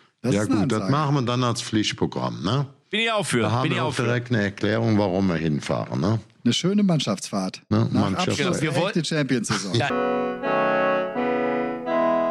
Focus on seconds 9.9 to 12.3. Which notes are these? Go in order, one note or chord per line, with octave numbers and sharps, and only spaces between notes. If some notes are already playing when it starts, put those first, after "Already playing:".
Already playing: C#3 F#3 B3
D#3 F#3 A3 C#4
C#3 E3 B3
E3 G#3 B3 E4